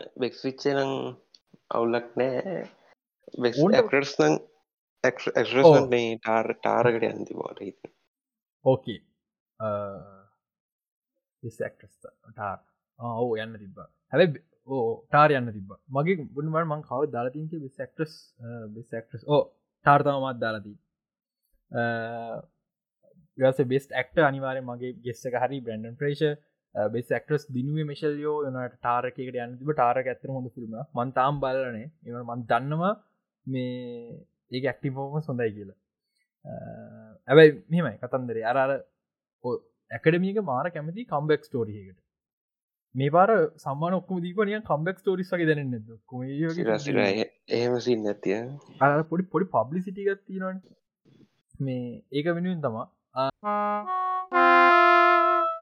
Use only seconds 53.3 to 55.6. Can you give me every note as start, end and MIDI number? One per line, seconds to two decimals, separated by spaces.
53.45 53.78 56
53.86 54.19 66
54.34 54.68 60
54.34 55.41 65
54.70 55.57 76